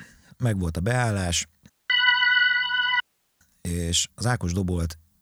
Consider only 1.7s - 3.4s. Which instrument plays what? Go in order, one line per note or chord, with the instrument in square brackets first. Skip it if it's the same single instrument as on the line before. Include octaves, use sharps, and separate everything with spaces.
[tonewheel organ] B5 F#6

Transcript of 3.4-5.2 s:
és az Ákos dobolt